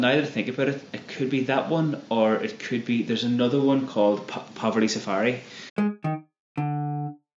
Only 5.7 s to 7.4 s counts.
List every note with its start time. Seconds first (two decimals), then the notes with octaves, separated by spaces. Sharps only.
5.78 G#3
6.04 D#3
6.57 D3